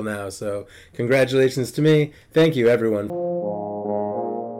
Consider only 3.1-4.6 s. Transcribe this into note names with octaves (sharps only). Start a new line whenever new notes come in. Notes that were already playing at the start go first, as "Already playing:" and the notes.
Already playing: F3
G#2
G#2
A#2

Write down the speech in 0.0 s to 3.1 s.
now. So congratulations to me. Thank you everyone